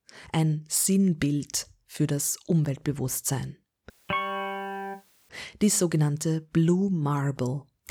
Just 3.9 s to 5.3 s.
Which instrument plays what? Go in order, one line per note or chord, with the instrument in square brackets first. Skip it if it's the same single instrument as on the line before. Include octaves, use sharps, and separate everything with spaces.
[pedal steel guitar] G3 C#6